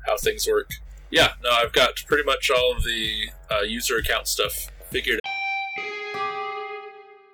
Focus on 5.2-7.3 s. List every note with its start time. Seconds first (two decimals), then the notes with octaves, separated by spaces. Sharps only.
5.26 G5
5.78 G#4
6.14 G4